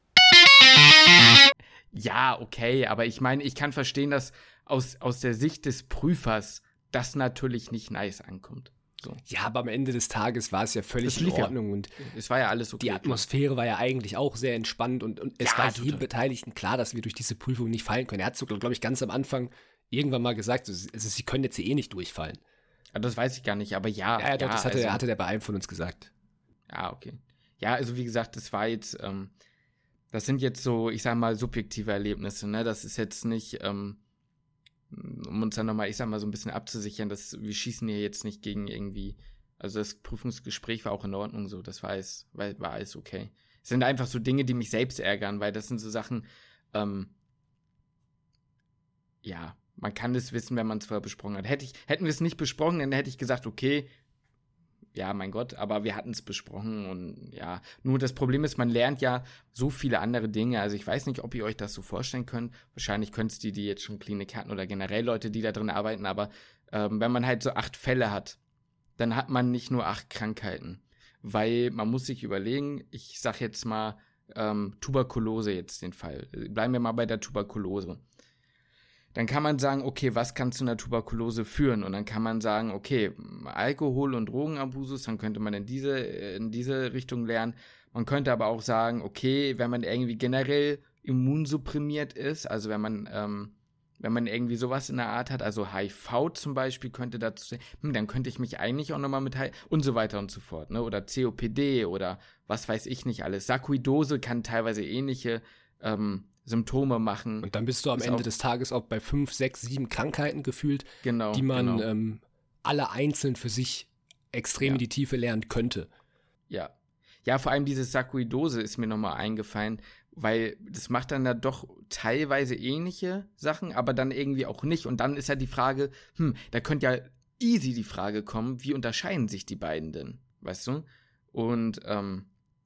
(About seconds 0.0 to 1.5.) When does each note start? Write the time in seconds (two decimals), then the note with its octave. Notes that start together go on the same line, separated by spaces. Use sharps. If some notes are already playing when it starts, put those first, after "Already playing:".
0.18 F#5
0.33 F4
0.47 C#5
0.61 C4
0.76 D3
0.91 D#4
1.07 F3
1.19 A#2
1.35 C#4